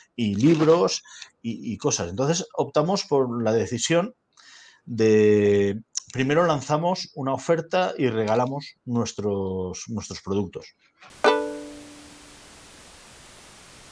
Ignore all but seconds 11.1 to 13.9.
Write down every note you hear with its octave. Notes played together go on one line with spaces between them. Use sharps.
D4 A4 B4